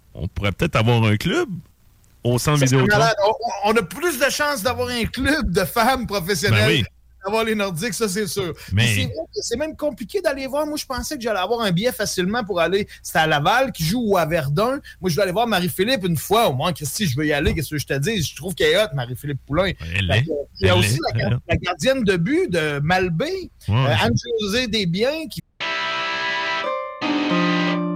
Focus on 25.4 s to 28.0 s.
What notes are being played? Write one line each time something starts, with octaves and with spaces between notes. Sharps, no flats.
G3 E4
C5 D5
B2 G#3 D4 D#4
F3 G3 D#5
D5